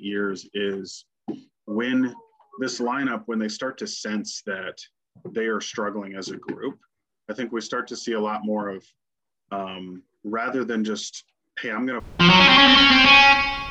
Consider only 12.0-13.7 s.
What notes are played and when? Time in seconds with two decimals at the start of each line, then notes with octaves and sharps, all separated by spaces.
12.20 F3
12.30 F#3
12.40 C#4
12.49 C4
12.58 C#4
12.68 C4
12.77 C#4
12.91 C4
13.06 C#4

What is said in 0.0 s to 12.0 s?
years is when this lineup when they start to sense that they are struggling as a group, I think we start to see a lot more of um, rather than just hey, I'm going